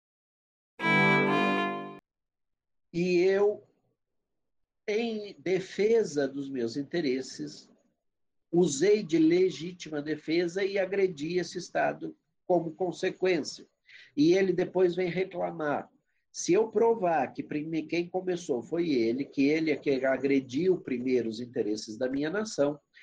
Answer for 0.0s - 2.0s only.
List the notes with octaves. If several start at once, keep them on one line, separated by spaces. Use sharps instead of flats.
D3 G3 B3 D4 E4
F4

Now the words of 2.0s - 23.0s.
e eu, em defesa dos meus interesses, usei de legítima defesa e agredi esse Estado como consequência. E ele depois vem reclamar. Se eu provar que quem começou foi ele, que ele é que agrediu primeiro os interesses da minha nação,